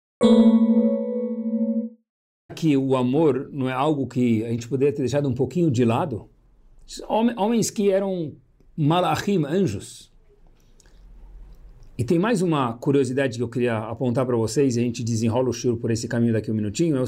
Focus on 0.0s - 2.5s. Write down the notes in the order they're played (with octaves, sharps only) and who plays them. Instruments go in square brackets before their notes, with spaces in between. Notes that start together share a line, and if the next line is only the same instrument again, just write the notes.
[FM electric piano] A3 A#3 B4 C#5